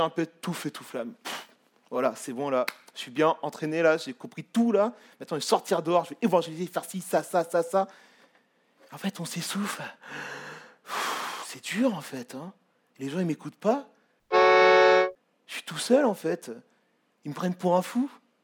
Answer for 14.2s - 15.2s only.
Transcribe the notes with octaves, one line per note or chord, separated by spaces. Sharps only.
F#4 A4 C#5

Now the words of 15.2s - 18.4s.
Je suis tout seul en fait. Ils me prennent pour un fou.